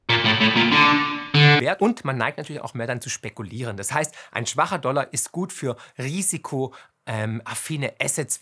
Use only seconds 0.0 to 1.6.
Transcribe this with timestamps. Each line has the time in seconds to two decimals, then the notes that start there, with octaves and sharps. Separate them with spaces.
0.09 A#2
0.25 A2
0.41 A2
0.57 A#2
0.72 D3
1.35 D3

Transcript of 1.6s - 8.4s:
Wert und man neigt natürlich auch mehr dann zu spekulieren. Das heißt, ein schwacher Dollar ist gut für risikoaffine ähm, Assets